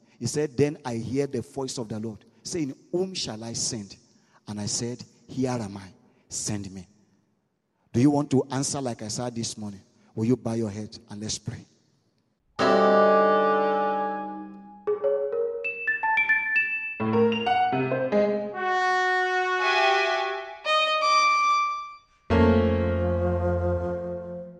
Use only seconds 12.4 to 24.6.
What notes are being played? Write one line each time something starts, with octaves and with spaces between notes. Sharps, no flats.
D3 G3 C4 D#4 F#4 C#5 E5 G#5
G#4
C#5
A#4
E7
A6
A5
D7
A6
E7
A2
A#4
F7
F#5
C3
C5
G#3
F#4
G4 E5 G#5
D#5
D6
F2 F3 A3 A#3 C#4